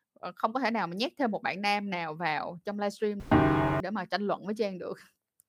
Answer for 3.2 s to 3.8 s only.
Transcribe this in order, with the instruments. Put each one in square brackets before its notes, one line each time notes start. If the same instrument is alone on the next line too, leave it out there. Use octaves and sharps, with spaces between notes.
[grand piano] F#1 F#2 D#3 G4